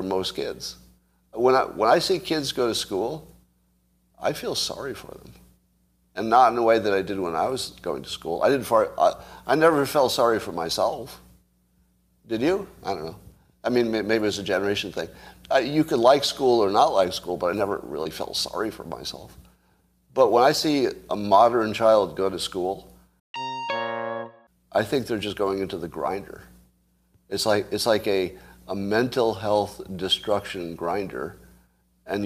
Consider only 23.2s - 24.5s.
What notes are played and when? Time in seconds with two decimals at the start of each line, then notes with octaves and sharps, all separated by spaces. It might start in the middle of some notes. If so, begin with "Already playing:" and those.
23.36 C3 A#5
23.70 A#2 C#5